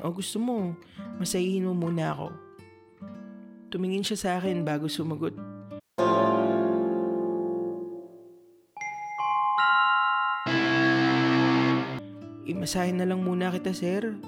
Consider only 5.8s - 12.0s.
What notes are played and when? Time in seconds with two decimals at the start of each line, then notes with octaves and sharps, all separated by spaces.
5.98 A2 F3 G3 C#4 F4
8.77 G#5 C7
9.18 G#5 C6 C#6
9.57 C6 E6 F6 A#6 B6 F7
10.47 C3 E4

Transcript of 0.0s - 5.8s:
O gusto mo, masahihin mo muna ako. Tumingin siya sa akin bago sumagot.